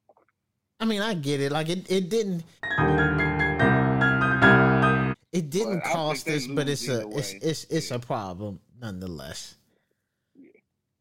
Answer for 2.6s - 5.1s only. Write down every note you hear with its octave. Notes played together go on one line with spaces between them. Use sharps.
A#6
G#6
D#2 D3 G3 D#6 G6
G6
F6 G#6
G#6 C7
G#6 C7
C2 C3 G3 G6 A#6
F6 G#6
D#6 G6
G6
C2 C3 G3 F6 G#6
D#6 G6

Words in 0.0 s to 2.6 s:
I mean, I get it. Like it, it didn't,